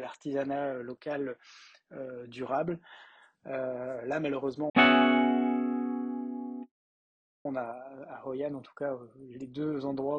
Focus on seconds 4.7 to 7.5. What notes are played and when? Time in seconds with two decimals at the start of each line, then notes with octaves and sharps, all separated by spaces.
4.76 B3 C#4 F#4 G#4 E5 F#5